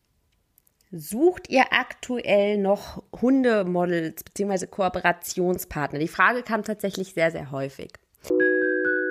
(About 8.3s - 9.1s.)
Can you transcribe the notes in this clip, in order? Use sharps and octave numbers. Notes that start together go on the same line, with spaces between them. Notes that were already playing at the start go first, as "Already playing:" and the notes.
Already playing: D#4 F#4 B4
G#6
G6
F#6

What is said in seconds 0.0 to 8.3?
Sucht ihr aktuell noch Hundemodels bzw. Kooperationspartner? Die Frage kam tatsächlich sehr, sehr häufig.